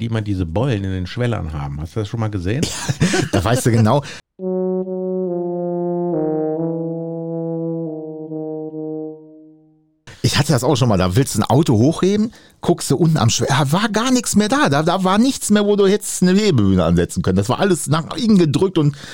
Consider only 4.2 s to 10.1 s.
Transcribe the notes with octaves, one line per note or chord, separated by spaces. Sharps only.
F#3
F#3
F3
D#3
E3
D#3
D#3
D#3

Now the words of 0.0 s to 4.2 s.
die man diese Beulen in den Schwellern haben. Hast du das schon mal gesehen? Da weißt du genau,